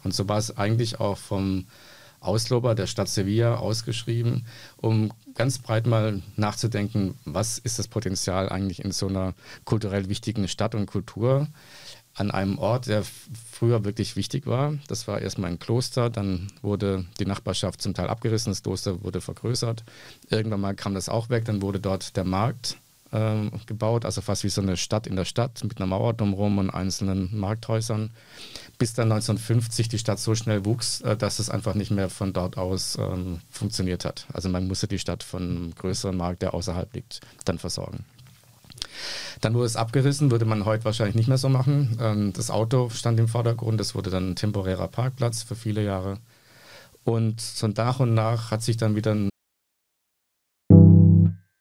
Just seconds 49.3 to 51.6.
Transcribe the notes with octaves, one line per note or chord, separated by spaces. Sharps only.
G2 E3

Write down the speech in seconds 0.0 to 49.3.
Und so war es eigentlich auch vom Auslober der Stadt Sevilla ausgeschrieben, um ganz breit mal nachzudenken, was ist das Potenzial eigentlich in so einer kulturell wichtigen Stadt und Kultur an einem Ort, der früher wirklich wichtig war. Das war erstmal ein Kloster, dann wurde die Nachbarschaft zum Teil abgerissen, das Kloster wurde vergrößert. Irgendwann mal kam das auch weg, dann wurde dort der Markt äh, gebaut, also fast wie so eine Stadt in der Stadt mit einer Mauer drumherum und einzelnen Markthäusern bis dann 1950 die Stadt so schnell wuchs, äh, dass es einfach nicht mehr von dort aus ähm, funktioniert hat. Also man musste die Stadt von einem größeren Markt, der außerhalb liegt, dann versorgen. Dann wurde es abgerissen, würde man heute wahrscheinlich nicht mehr so machen. Ähm, das Auto stand im Vordergrund, das wurde dann ein temporärer Parkplatz für viele Jahre. Und so nach und nach hat sich dann wieder